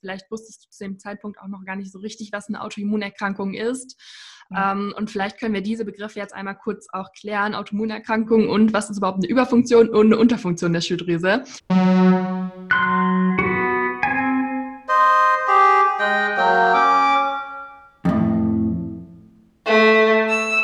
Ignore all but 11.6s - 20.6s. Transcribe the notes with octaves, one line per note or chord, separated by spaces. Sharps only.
F#3
F#3 C6 F#6
B3 F#4
C4 G#5
C5 D#5
G4 G#4
G#3 D#5 G5
F#3 A#3 G5
C#4 D6
F2 A2
A3
E6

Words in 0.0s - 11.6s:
Vielleicht wusstest du zu dem Zeitpunkt auch noch gar nicht so richtig, was eine Autoimmunerkrankung ist. Ja. Ähm, und vielleicht können wir diese Begriffe jetzt einmal kurz auch klären, Autoimmunerkrankung und was ist überhaupt eine Überfunktion und eine Unterfunktion der Schilddrüse,